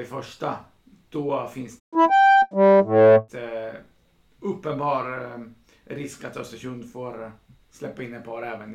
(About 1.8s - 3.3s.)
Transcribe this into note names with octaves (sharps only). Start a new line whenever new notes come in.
E4
G5
G3
A2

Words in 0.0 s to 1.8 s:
i första, då finns